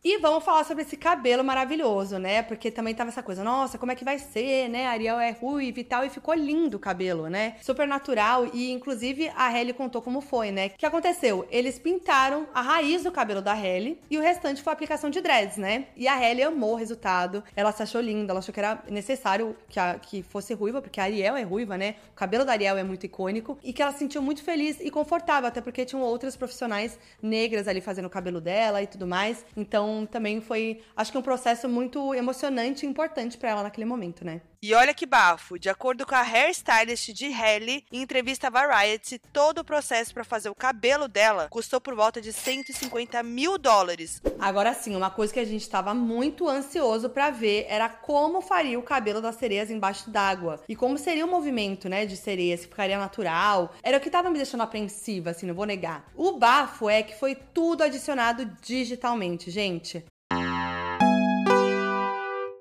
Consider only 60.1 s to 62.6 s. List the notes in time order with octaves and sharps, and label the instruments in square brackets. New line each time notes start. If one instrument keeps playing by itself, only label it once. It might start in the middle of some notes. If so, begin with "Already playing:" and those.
[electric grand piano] F2
[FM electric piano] G3 B3 E5 [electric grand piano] G#5
[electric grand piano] G4 B4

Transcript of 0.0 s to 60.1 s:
E vamos falar sobre esse cabelo maravilhoso, né? Porque também tava essa coisa, nossa, como é que vai ser, né? Ariel é ruiva e tal, e ficou lindo o cabelo, né? Super natural e inclusive a Halle contou como foi, né? O que aconteceu? Eles pintaram a raiz do cabelo da Halle e o restante foi aplicação de dreads, né? E a Halle amou o resultado. Ela se achou linda, ela achou que era necessário que, a, que fosse ruiva, porque a Ariel é ruiva, né? O cabelo da Ariel é muito icônico e que ela se sentiu muito feliz e confortável, até porque tinham outras profissionais negras ali fazendo o cabelo dela e tudo mais. Então também foi, acho que um processo muito emocionante e importante para ela naquele momento, né? E olha que bafo, de acordo com a hairstylist de Halle, em entrevista à Variety, todo o processo para fazer o cabelo dela custou por volta de 150 mil dólares. Agora sim, uma coisa que a gente estava muito ansioso para ver era como faria o cabelo das sereias embaixo d'água e como seria o movimento, né, de sereia, se ficaria natural. Era o que tava me deixando apreensiva, assim, não vou negar. O bafo é que foi tudo adicionado digitalmente, gente.